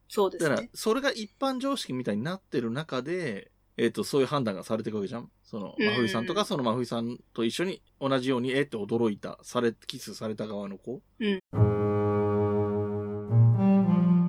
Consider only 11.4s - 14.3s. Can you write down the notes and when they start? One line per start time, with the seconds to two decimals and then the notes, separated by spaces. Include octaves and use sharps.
11.54 G#2
13.28 A#2
13.57 G3
13.86 F3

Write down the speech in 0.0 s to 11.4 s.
そうですだからね。、それが一般常識みたいになってる中で、えっ、と、そういう判断がされていくわけじゃんその、うん真冬さんとか、その真冬さんと一緒に同じように、えって驚いた、され、キスされた側の子。